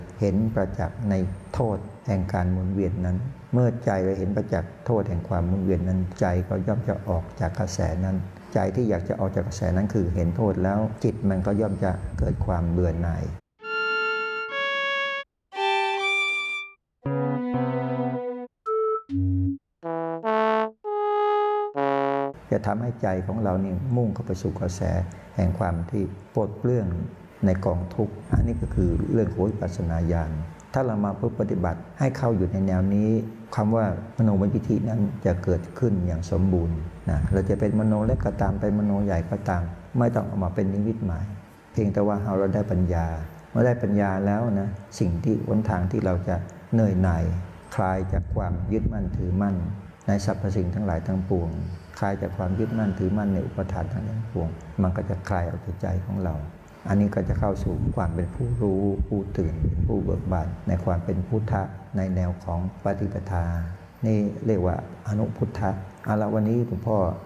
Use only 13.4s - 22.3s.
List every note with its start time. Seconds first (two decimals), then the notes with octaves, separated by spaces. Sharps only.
13.63 A4 F6
14.51 C#5
15.54 G4 A5
16.00 D6
17.06 C#3 B3
17.54 C3
18.67 A4
19.11 F#2
19.84 E3
20.24 A3
20.86 G#4
21.76 C#3